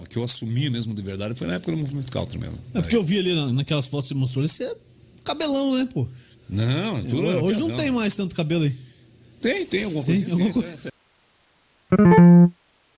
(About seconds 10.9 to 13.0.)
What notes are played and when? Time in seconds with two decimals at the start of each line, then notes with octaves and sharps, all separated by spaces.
11.92 F#3
11.99 G#3
12.05 F3
12.11 A4
12.18 F3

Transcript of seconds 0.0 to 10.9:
O que eu assumi mesmo de verdade foi na época do movimento country mesmo. É porque eu vi ali na- naquelas fotos que você mostrou, você é cabelão, né, pô? Não, é tudo Hoje não tem mais tanto cabelo aí. Tem, tem alguma Tem coisa. alguma Tem, coisa?